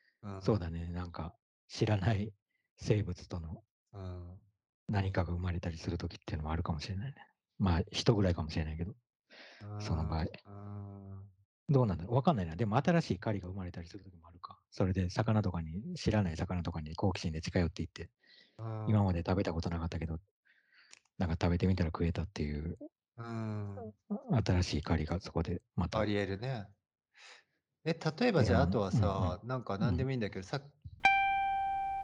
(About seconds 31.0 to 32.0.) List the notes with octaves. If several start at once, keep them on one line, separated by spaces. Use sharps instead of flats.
G5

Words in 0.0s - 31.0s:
うん。そうだね、なんか、知らない生物とのうん。何かが生まれたりする時っていうのもあるかもしれないね。まあ、人ぐらいかもしれないけど。その場合。合。どうなんだろうわかんないな。でも新しい狩りが生まれたりする時もあるか。それで魚とかに、知らない魚とかに好奇心で近寄っていって、今まで食べたことなかったけど、なんか食べてみたら食えたっていううん。新しい狩りがそこでまた。ありえるね。え、例えばじゃあ、あとはさ、なんか何でもいいんだけど、さっ